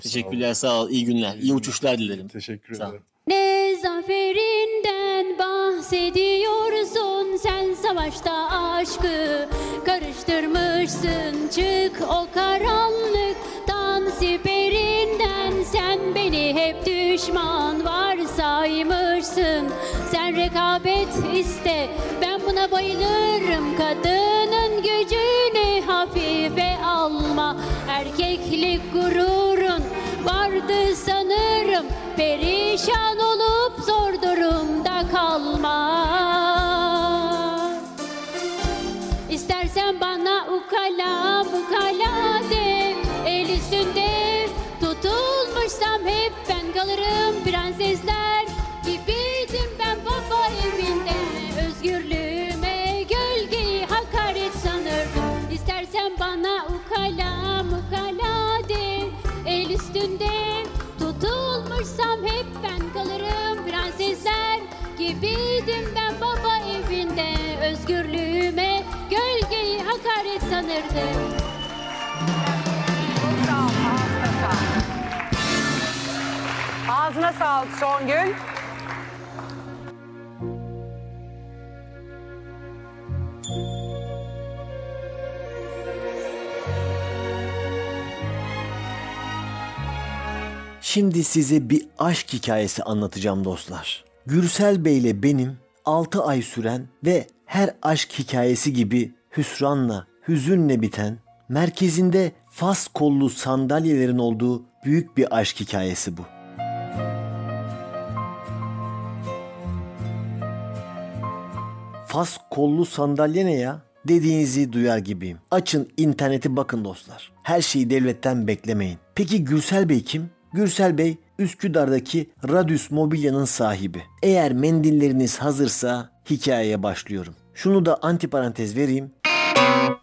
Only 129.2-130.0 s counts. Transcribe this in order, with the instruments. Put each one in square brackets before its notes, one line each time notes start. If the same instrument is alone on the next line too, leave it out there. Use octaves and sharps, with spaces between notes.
[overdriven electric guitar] D#4 F4
[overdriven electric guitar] C3 [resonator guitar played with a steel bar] B3 C#5